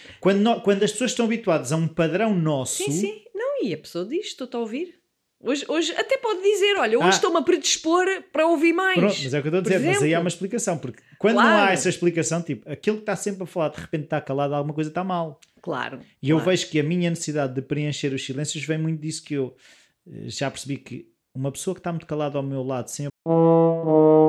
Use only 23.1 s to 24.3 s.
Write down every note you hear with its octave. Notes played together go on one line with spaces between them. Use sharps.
E3
D#3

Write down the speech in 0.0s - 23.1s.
Quando, no, quando as pessoas estão habituadas a um padrão nosso. Sim, sim. Não, e a pessoa diz: estou-te a ouvir. Hoje, hoje até pode dizer: olha, hoje ah, estou-me a predispor para ouvir mais. Pronto, mas é o que eu estou a dizer, exemplo. mas aí há uma explicação. Porque quando claro. não há essa explicação, tipo, aquilo que está sempre a falar de repente está calado, alguma coisa está mal. Claro. E claro. eu vejo que a minha necessidade de preencher os silêncios vem muito disso que eu eh, já percebi que uma pessoa que está muito calada ao meu lado sem eu